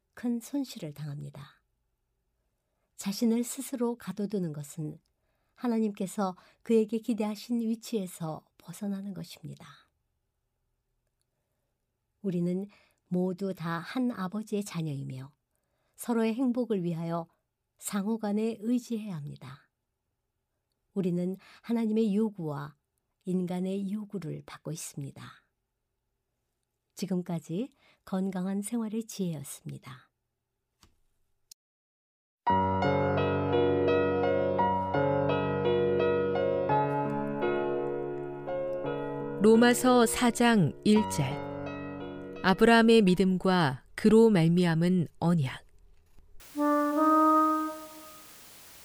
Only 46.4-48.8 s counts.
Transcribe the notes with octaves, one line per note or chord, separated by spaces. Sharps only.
D4
D#4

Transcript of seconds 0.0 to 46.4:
큰 손실을 당합니다. 자신을 스스로 가둬두는 것은 하나님께서 그에게 기대하신 위치에서 벗어나는 것입니다. 우리는 모두 다 한 아버지의 자녀이며 서로의 행복을 위하여 상호 간에 의지해야 합니다. 우리는 하나님의 요구와 인간의 요구를 받고 있습니다. 지금까지 건강한 생활의 지혜였습니다. 로마서 4장 1절 아브라함의 믿음과 그로 말미암은 언약.